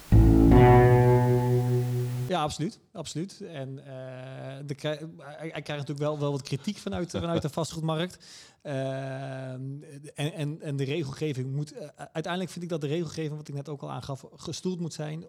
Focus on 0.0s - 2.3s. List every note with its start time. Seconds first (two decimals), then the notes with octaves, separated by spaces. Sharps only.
0.12 A1
0.51 B2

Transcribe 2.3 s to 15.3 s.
Ja, absoluut. absoluut. En de, hij, hij krijgt natuurlijk wel, wel wat kritiek vanuit, vanuit de vastgoedmarkt. en, en, en de regelgeving moet... uiteindelijk vind ik dat de regelgeving, wat ik net ook al aangaf, gestoeld moet zijn.